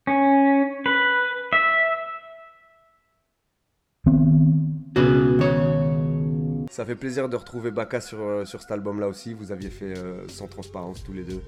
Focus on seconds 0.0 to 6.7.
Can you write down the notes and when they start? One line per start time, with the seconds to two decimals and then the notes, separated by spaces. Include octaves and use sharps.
0.07 C#4
0.86 B4
1.53 E5
4.06 D#3 B3 C4
4.96 C#2 B2 F#4 G#4 B4
5.39 D#3 C#5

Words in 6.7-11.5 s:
Ça fait plaisir de retrouver Baka sur, euh, sur cet album-là aussi. Vous aviez fait euh, sans transparence tous les deux.